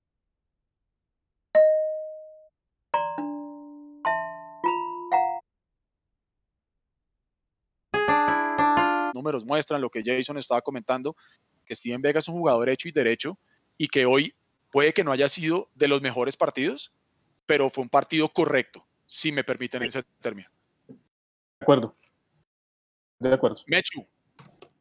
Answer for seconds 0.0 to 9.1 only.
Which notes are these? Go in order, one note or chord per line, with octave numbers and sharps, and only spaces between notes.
D#5
D5 A#5 C6
D4
E5 A5 C6
F4 A#5 B5
F5 F#5 A#5
G#4
D4
E4
D4
F4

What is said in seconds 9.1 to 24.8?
números muestran, lo que Jason estaba comentando, que Steven Vega es un jugador hecho y derecho y que hoy puede que no haya sido de los mejores partidos, pero fue un partido correcto, si me permiten ese término. De acuerdo. De acuerdo. Mechu,